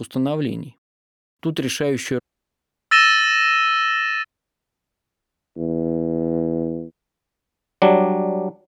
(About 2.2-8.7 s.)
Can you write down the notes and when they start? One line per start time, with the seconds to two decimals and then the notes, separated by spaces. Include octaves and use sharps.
2.91 E6 A6 A#6 D#7 E7 G7
5.57 E2
7.82 F#3 G3 D4